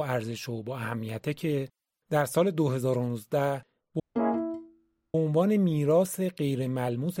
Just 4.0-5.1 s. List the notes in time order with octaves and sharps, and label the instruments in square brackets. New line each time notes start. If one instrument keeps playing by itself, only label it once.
[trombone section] G#3 C#4 E4 G#4 [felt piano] A#3
[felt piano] E4